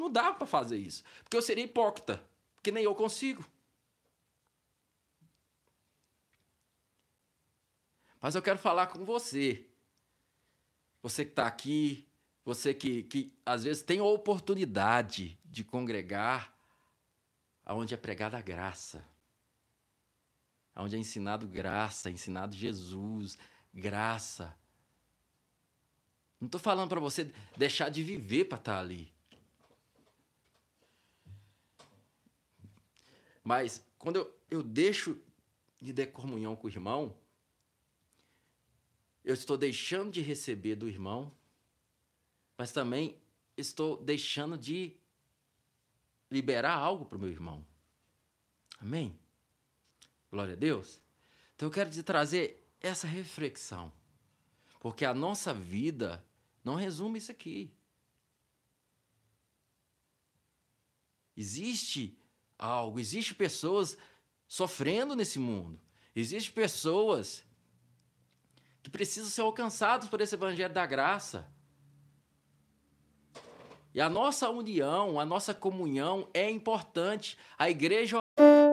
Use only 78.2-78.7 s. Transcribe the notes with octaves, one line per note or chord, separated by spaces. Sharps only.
D4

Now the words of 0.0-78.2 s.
não dá para fazer isso. Porque eu seria hipócrita, porque nem eu consigo. Mas eu quero falar com você você que está aqui, você que, que às vezes tem a oportunidade de congregar aonde é pregada a graça, aonde é ensinado graça, é ensinado Jesus, graça. Não estou falando para você deixar de viver para estar tá ali. Mas quando eu, eu deixo de ter comunhão com o irmão, eu estou deixando de receber do irmão, mas também estou deixando de liberar algo para o meu irmão. Amém? Glória a Deus. Então eu quero te trazer essa reflexão, porque a nossa vida não resume isso aqui. Existe algo, existe pessoas sofrendo nesse mundo. Existem pessoas que precisam ser alcançados por esse evangelho da graça. E a nossa união, a nossa comunhão é importante. A igreja